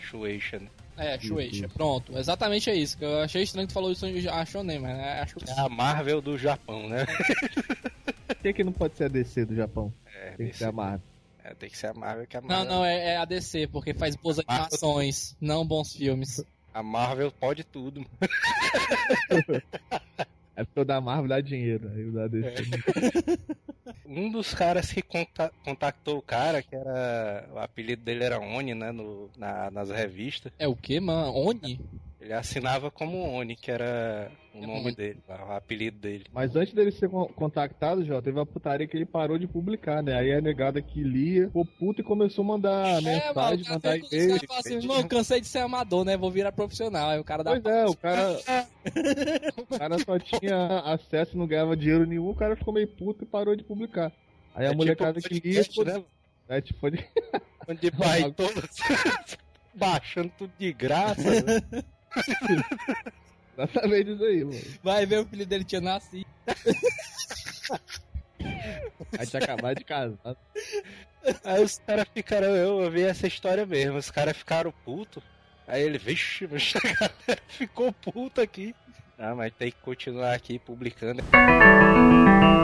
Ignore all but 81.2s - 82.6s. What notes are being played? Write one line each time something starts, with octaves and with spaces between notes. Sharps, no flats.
B3 C#5
E3 B4
G3 A4 C#5
E3
B3
E3
G3
E3